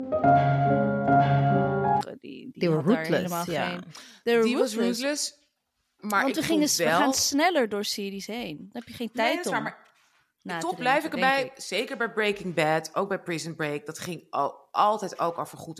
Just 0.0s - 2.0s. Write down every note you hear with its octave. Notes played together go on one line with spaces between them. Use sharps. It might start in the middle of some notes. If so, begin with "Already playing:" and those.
Already playing: C4
D#5
C#3 F5
G#3 C#4
C#3 F5
G3 C#4
G#5